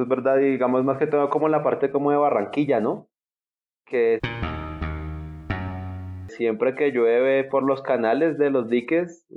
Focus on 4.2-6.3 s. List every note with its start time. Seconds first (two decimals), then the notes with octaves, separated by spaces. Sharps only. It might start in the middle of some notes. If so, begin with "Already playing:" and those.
4.23 A#2
4.42 D#2
4.81 D#2
5.50 F#2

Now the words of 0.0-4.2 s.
es verdad, y digamos más que todo como la parte como de Barranquilla, ¿no? Que